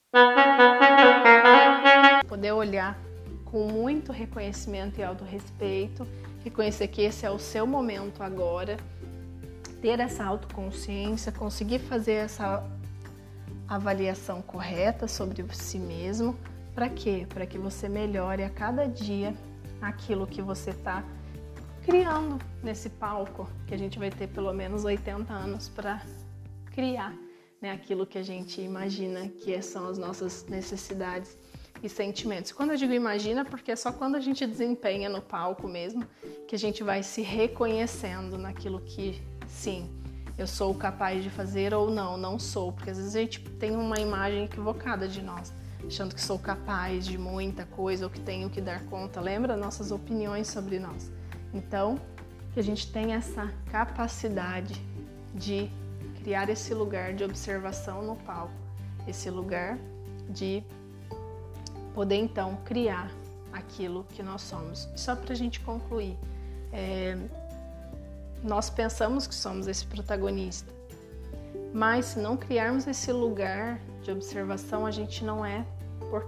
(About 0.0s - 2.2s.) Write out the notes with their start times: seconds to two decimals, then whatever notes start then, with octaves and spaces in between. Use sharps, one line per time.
0.15 B3
0.37 C#4
0.58 B3
0.81 C#4
0.97 C#4
1.03 B3
1.25 A#3
1.44 B3
1.54 C#4
1.84 C#4
2.03 C#4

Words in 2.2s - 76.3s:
poder olhar com muito reconhecimento e autorrespeito, reconhecer que esse é o seu momento agora, ter essa autoconsciência, conseguir fazer essa avaliação correta sobre si mesmo, Para quê? Para que você melhore a cada dia aquilo que você está criando nesse palco, que a gente vai ter pelo menos 80 anos para criar né, aquilo que a gente imagina que são as nossas necessidades e sentimentos. Quando eu digo imagina, porque é só quando a gente desempenha no palco mesmo que a gente vai se reconhecendo naquilo que sim, eu sou capaz de fazer ou não, não sou, porque às vezes a gente tem uma imagem equivocada de nós, achando que sou capaz de muita coisa ou que tenho que dar conta. Lembra nossas opiniões sobre nós? Então, que a gente tenha essa capacidade de criar esse lugar de observação no palco, esse lugar de poder então criar aquilo que nós somos. Só para a gente concluir, é, nós pensamos que somos esse protagonista, mas se não criarmos esse lugar de observação, a gente não é. Por